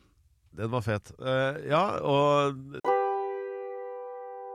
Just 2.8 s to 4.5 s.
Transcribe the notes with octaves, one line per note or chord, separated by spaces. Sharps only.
G4 B4 B5